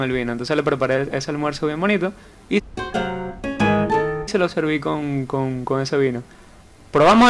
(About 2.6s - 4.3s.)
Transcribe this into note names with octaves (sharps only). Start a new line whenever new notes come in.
F#4 C5
C3 F#3 C5 F5 F#5
C#4
G#2 D#3 E3 G#3 B4 G#5
D#3 A4 A5